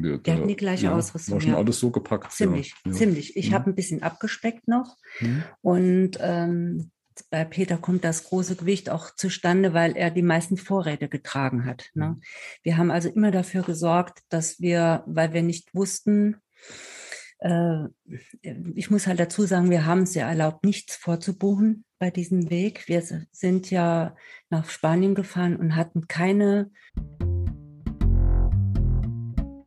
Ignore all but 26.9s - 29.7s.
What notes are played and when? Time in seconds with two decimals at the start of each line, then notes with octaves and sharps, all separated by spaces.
26.97 D3
27.20 F2
27.47 D3
27.86 D3
28.01 F1
28.52 G2
28.75 E1
29.03 A#2
29.37 C#4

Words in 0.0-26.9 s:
Die, Wir hatten die gleiche ja, Ausrüstung. War schon ja. alles so gepackt. Ziemlich, ja. ziemlich. Ich mhm. habe ein bisschen abgespeckt noch. Mhm. Und ähm, bei Peter kommt das große Gewicht auch zustande, weil er die meisten Vorräte getragen hat. Ne? Mhm. Wir haben also immer dafür gesorgt, dass wir, weil wir nicht wussten, äh, ich muss halt dazu sagen, wir haben es ja erlaubt, nichts vorzubuchen bei diesem Weg. Wir sind ja nach Spanien gefahren und hatten keine